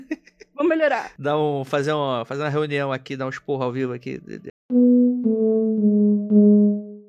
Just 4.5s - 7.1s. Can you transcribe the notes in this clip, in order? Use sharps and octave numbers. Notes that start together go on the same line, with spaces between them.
B3
A3
G#3
G#3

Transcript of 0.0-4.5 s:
Vamos melhorar. Dar um, fazer, uma, fazer uma reunião aqui, dar um esporro ao vivo aqui de